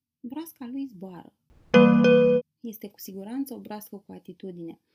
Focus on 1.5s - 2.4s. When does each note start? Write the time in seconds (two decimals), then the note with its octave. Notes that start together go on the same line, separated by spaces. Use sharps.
1.74 E3 G3 A#3 B4
2.04 B4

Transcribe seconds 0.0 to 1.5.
broasca lui zboară.